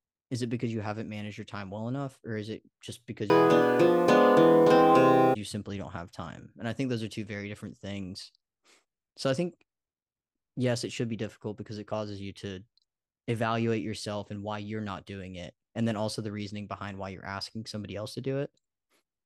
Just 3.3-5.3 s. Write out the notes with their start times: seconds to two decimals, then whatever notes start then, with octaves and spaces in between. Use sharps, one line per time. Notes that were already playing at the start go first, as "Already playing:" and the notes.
Already playing: B2 E3 G#3 G#4 B4
3.50 B3 D4
3.79 F3
4.08 G#3 B3 D4
4.37 E3
4.66 G#3 C4
4.95 C3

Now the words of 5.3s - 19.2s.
you simply don't have time? And I think those are two very different things. So I think yes, it should be difficult because it causes you to evaluate yourself and why you're not doing it. And then also the reasoning behind why you're asking somebody else to do it.